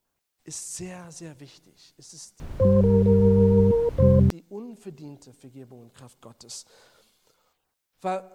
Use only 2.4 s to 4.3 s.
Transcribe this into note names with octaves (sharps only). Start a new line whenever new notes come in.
G2 G3 C5
A#4
A#4
F2 C3 G3 C5